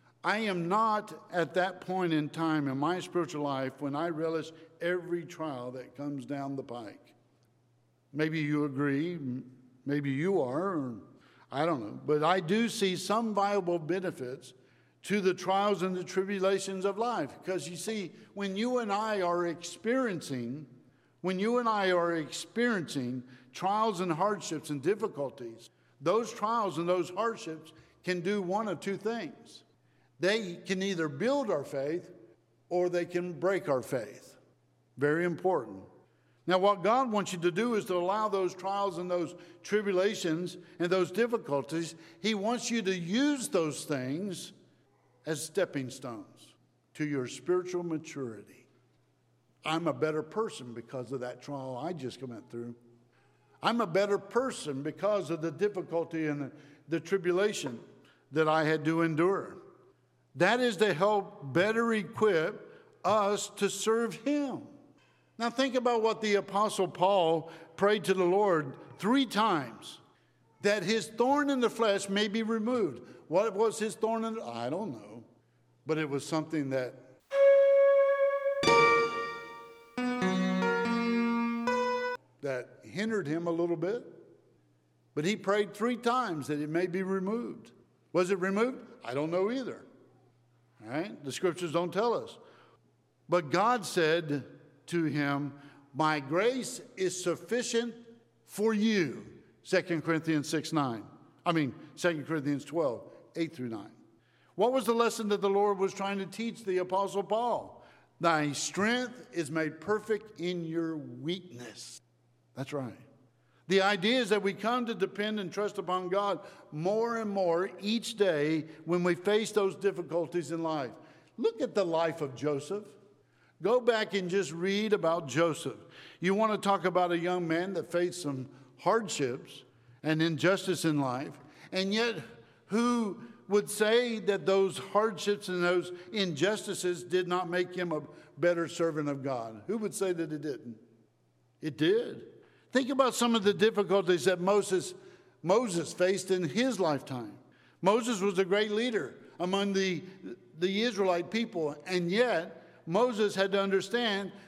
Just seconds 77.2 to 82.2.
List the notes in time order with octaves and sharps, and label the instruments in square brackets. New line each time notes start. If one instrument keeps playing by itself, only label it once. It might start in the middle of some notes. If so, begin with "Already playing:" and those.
[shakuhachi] C#5
[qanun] A#4 D6
[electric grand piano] B3
F#3
A#4
A#3
B4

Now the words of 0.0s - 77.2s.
I am not at that point in time in my spiritual life when I relish every trial that comes down the pike. Maybe you agree, maybe you are, I don't know. But I do see some viable benefits to the trials and the tribulations of life. Because you see, when you and I are experiencing, when you and I are experiencing trials and hardships and difficulties, those trials and those hardships can do one of two things. They can either build our faith or they can break our faith. Very important. Now, what God wants you to do is to allow those trials and those tribulations and those difficulties, He wants you to use those things as stepping stones to your spiritual maturity. I'm a better person because of that trial I just went through. I'm a better person because of the difficulty and the, the tribulation that I had to endure. That is to help better equip us to serve Him. Now, think about what the Apostle Paul prayed to the Lord three times that his thorn in the flesh may be removed. What was his thorn in the I don't know. But it was something that,